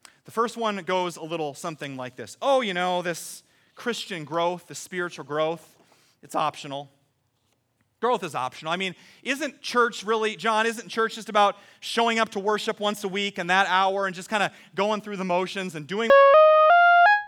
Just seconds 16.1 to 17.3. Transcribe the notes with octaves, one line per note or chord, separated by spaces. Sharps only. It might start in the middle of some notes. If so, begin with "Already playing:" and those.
Already playing: C#5
D#5
F5
G#5